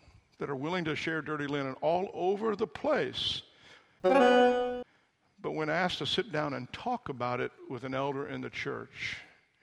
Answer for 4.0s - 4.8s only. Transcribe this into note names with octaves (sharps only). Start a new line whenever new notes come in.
F#3
C4
C#4
B3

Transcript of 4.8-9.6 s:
But when asked to sit down and talk about it with an elder in the church,